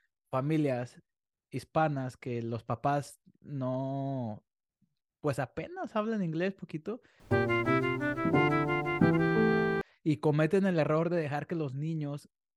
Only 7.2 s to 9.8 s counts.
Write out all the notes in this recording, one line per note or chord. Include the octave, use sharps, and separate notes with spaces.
A#2 G4
F4
C3 E4
F4
D4
E4
E3
D3 F4
E4
F4
F4
E3 G4
F4
G4
A3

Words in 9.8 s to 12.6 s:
y cometen el error de dejar que los niños